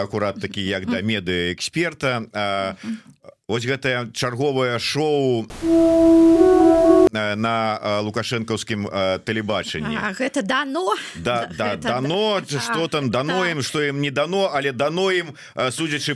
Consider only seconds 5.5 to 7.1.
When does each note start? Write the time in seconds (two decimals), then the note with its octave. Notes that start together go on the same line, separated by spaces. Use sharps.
5.62 E4
6.35 F#4
6.60 E4
6.84 F#4